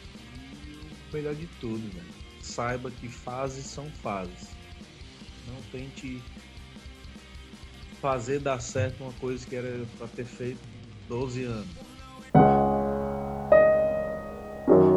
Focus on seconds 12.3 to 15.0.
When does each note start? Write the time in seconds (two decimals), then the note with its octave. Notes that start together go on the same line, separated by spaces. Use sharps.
12.35 C#2 C#3 G#3 C#4 F#5
13.52 D#5
14.68 F#2 D#3 F#3 C#4